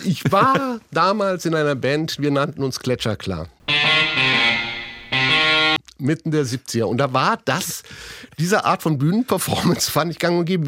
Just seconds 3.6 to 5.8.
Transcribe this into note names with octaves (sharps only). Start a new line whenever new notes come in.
D3
D#3
C3
A#2
C3
D#3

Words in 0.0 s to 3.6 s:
ich war damals in einer Band, wir nannten uns Gletscherklar.